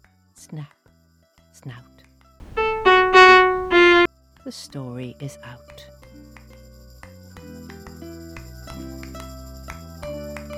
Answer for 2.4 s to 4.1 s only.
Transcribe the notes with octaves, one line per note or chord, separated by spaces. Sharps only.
A4
F#4
F#4
F4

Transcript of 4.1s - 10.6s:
The story is out.